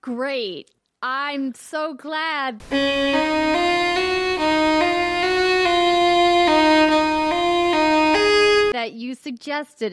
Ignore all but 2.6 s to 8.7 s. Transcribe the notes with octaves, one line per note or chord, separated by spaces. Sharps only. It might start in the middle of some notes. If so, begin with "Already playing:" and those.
C#4
D#4
F4
F#4
D#4
F4
F#4
F4
D#4
D#4
F4
D#4
G#4